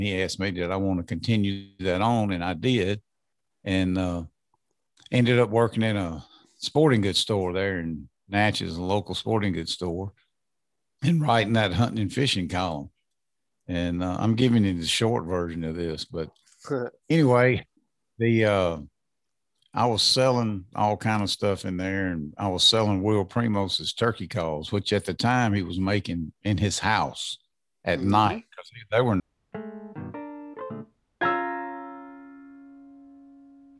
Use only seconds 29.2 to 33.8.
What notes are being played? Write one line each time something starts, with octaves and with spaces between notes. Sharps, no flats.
G#3 A3
G2 B2 D#3
D4 A#4
A4 B4 C5
A#2 D3 G#3 A3
C#4 F4 A#5 E6 G#6